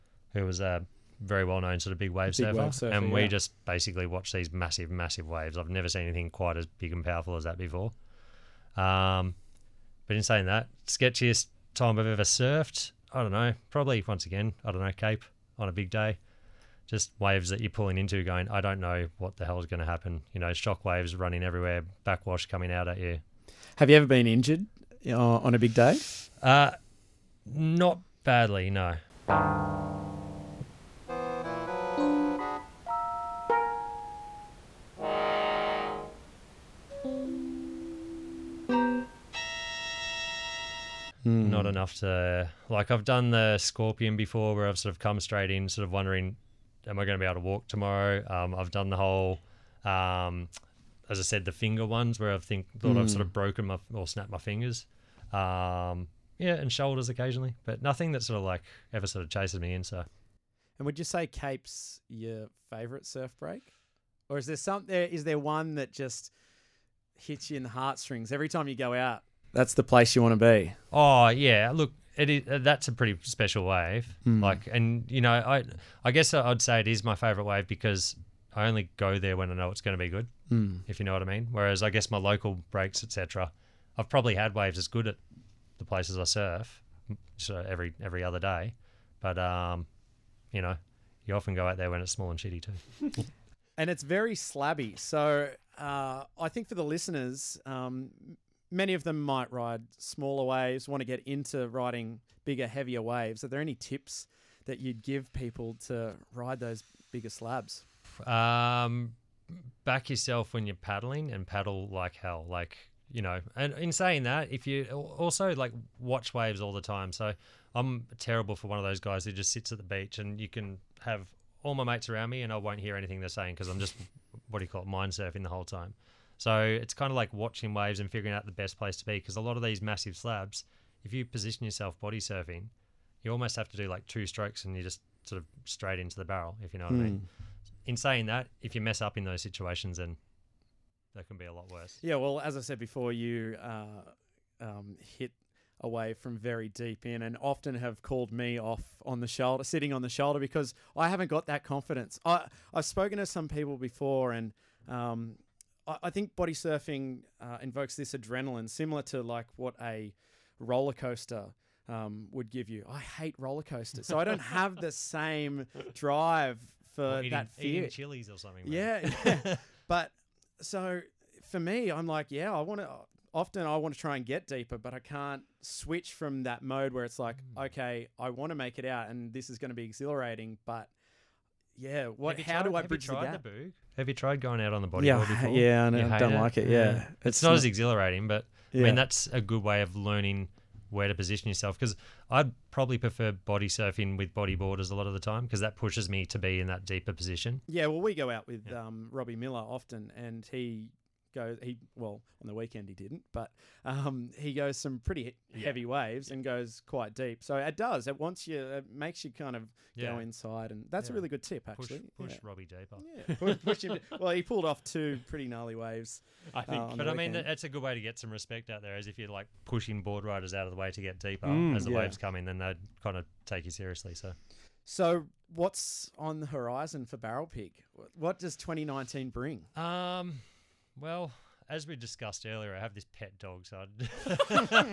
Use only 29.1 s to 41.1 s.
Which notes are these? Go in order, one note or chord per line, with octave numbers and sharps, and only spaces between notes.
D2 G2 D#3
E3 B3 C5
A#2 E3 E4
F3 F#3 B4
D4 C5
D4 F#4 G#4 B5
F5 A#5 E6
A#4 G#5
A#2 D#3 F#3 G#3
C#5
C4
E4
B3 G4 C5 A#5
E5 A#5